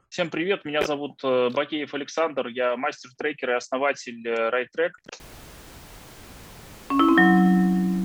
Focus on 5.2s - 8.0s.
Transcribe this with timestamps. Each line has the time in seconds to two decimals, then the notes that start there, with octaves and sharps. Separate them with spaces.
6.90 C#4
6.99 E4
7.09 C4
7.18 F#3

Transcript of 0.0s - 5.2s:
Всем привет, меня зовут э, Бакеев Александр, я мастер-трекер и основатель э, RideTrack.